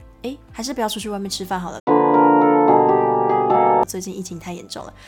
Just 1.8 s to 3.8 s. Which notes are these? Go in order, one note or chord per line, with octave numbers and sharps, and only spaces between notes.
D3 F3 A#3 B4
A#4
A4
B2 G3 A#3 G#4
G4
G#4
B2 G3 A#3 A4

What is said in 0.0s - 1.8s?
诶，还是不要出去外面吃饭好了。